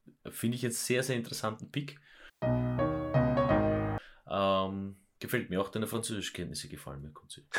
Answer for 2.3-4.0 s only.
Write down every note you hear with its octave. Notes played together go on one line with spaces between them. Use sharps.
B1 B2 D#5
D#2 D#3 C#5
C#2 B2 D#5
C#5
G#1 G#2 D#3 D#5